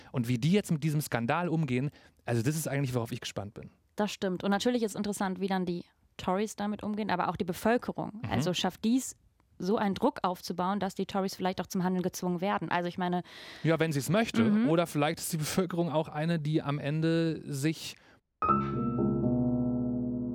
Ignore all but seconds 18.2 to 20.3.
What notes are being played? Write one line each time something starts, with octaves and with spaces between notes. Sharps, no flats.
D#6
C#2 E6
B2 A#3
C#2
B2